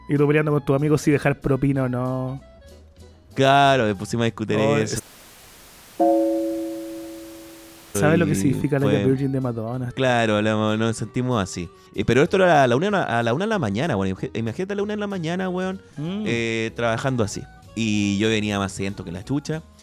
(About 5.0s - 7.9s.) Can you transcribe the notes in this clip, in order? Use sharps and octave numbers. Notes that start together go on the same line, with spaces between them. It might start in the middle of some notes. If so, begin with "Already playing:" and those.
E4 C#5 F5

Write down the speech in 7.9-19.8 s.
¿Sabes lo que significa la fue- Virgin de Madonna? Claro, la- nos sentimos así. Eh, pero esto era a la una, a la una de la mañana, bueno. Imagínate a la una de la mañana, weón, Mm. eh, trabajando así. Y yo venía más lento que la chucha.